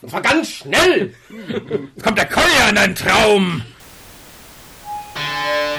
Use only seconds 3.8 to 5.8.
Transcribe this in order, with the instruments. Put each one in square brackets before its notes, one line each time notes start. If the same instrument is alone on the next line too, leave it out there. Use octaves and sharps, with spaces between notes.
[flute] G#5
[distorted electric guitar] D3
[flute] D5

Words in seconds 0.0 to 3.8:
Das war ganz schnell! Jetzt kommt der Kolja in deinen Traum